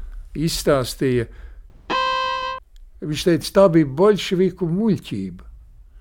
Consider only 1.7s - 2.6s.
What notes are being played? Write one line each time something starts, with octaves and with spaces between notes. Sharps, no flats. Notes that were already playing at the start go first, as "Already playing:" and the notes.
C5 B5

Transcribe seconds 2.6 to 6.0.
Viņš teica, tā bija bolševiku muļķība.